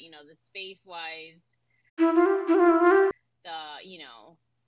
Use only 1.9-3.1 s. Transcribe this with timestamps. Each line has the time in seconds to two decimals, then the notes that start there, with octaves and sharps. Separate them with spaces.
1.99 E4
2.15 F4
2.26 G4
2.48 E4
2.55 G4
2.59 F4
2.69 E4
2.80 F4
2.91 G4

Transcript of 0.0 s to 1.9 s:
You know, the space wise,